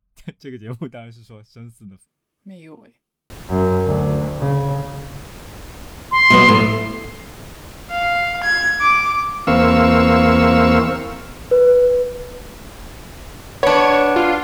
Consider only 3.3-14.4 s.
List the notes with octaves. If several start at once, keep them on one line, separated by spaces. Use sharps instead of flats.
F#2
D2
C#3
C6
B2 F#3 B3
A2
F5
G#6
D6
E2 A#3 C4 F5 C#6 E6
B4
B3 D4 C#5
F4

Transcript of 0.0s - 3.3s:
这个节目当然是说生死的。没有哎，